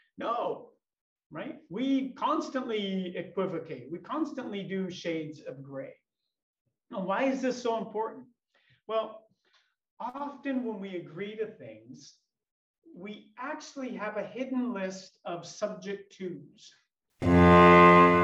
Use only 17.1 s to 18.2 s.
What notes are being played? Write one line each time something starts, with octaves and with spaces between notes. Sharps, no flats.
F2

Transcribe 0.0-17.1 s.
No, right? We constantly equivocate. We constantly do shades of gray. Now, why is this so important? Well, often when we agree to things, we actually have a hidden list of subject tos.